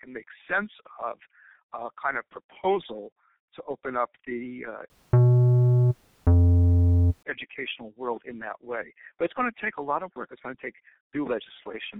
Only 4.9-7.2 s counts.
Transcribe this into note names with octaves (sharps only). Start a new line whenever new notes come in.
B2
F2